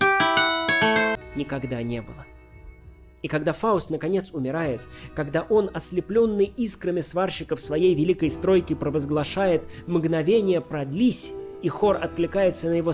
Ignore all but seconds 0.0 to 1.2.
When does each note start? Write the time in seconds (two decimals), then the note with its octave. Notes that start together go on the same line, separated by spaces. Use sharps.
0.01 G4
0.20 E4
0.37 F#5
0.68 C#5
0.81 A3
0.96 C5